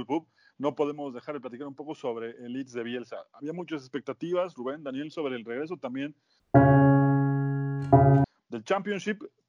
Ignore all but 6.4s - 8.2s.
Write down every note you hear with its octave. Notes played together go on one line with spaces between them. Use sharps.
C#3 C#4
C#3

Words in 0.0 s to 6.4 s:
Pub, no podemos dejar de platicar un poco sobre el Leeds de Bielsa. Había muchas expectativas, Rubén, Daniel, sobre el regreso también